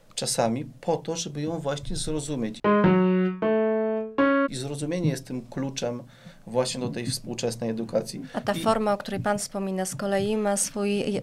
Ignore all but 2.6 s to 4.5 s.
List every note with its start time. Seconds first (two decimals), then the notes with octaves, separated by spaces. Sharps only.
2.64 G#3
2.84 F#3
3.42 A3
4.18 C#4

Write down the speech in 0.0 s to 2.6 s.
czasami po to, żeby ją właśnie zrozumieć.